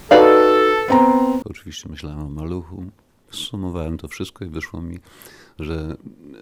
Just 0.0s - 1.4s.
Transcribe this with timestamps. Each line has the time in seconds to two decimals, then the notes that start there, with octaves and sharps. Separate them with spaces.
0.11 D#4 F#4 A4 B4 D5 F5
0.88 B3 C4 A#5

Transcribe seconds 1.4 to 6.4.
Oczywiście myślałem o maluchu. Sumowałem to wszystko i wyszło mi, że